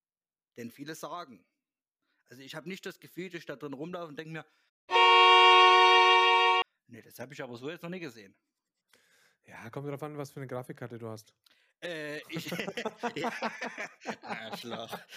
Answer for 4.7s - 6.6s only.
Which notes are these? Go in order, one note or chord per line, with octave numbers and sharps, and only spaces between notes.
F#4 A#4